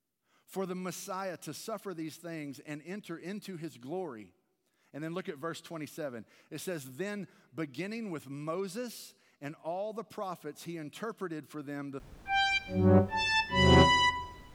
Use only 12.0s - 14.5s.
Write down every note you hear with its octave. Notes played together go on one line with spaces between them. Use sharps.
G5
G2 F#3
A5
E2 C3 F#3 B5